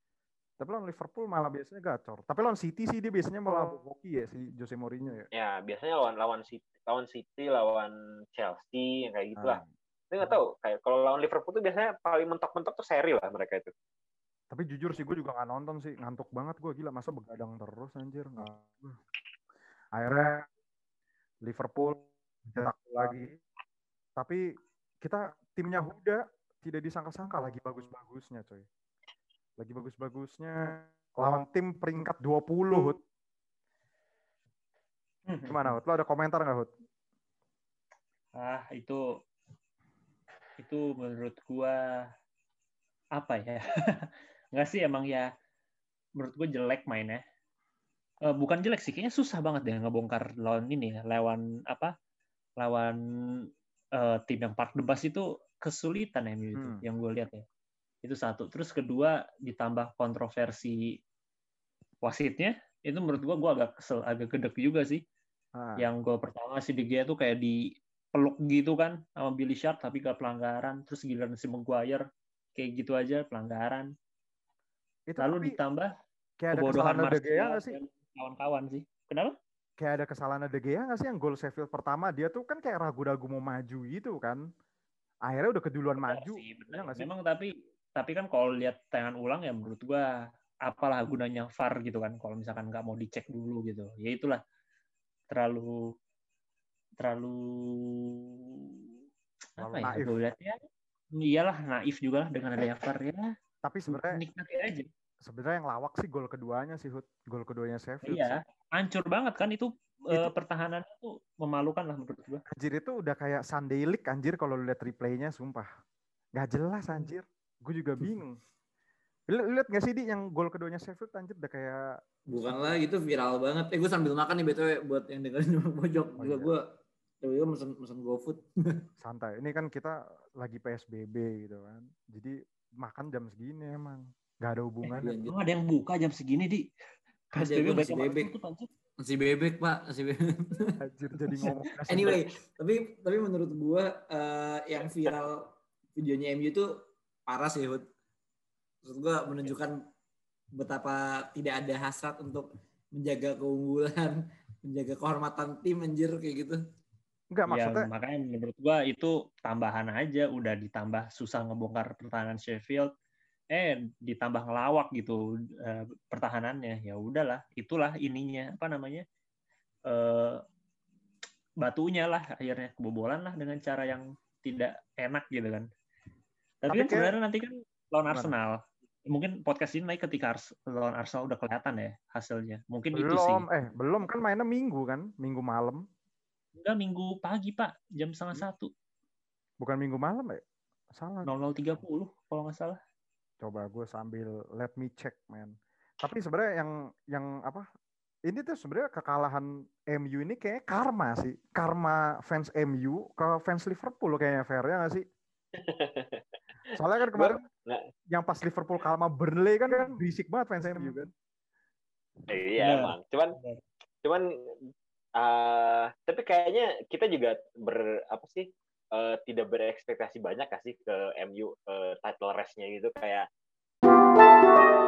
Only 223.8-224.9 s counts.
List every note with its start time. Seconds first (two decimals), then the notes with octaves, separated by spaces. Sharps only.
223.83 B3 F4 G4
224.16 A4 E5 A5
224.42 F#4 G4
224.56 D#5